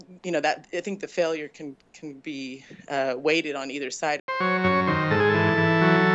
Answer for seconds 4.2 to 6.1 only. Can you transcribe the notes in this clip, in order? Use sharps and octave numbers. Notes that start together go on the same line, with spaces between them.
C5
F#3 C#5
F#2 C#5
D#3 C5
G#2 A4
G#4
E3 A4
E3
F#3